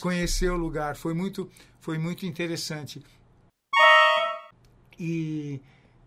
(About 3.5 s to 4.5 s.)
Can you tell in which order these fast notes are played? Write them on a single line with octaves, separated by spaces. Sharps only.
C#6 A#5 D#5 E5